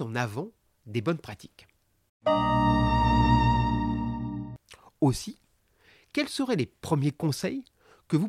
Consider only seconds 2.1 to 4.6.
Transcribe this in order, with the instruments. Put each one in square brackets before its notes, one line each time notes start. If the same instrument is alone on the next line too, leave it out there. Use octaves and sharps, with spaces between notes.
[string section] B1 A#2 [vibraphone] G3 D4 [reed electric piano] D#5 [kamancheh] A#5